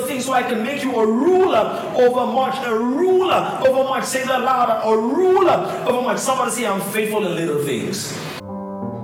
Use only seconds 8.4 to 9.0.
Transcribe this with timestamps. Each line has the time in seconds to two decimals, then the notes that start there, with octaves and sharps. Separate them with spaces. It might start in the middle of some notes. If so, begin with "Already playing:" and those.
Already playing: G2 C5
8.48 G3
8.82 A#2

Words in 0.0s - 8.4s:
things so I can make you a ruler over much, a ruler over much. Say that louder, a ruler over much. Somebody say, I'm faithful in little things.